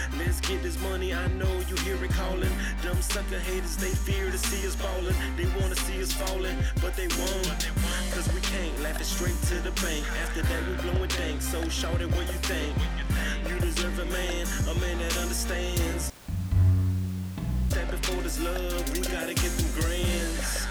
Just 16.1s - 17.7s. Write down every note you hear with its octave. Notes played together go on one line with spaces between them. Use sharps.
F#2
F#2
B1